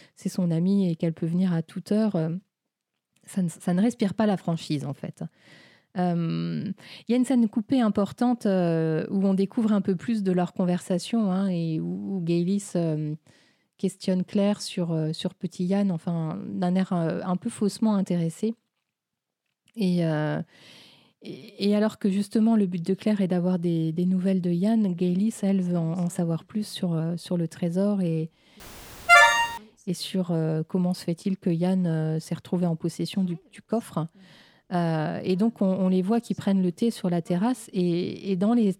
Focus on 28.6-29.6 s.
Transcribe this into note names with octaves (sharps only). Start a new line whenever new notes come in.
F5
D5
A#5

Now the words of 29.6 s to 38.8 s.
et sur euh, comment se fait-il que Yann s'est retrouvé en possession du, coffre. et donc on, les voit qui prennent le thé sur la terrasse et, dans, les,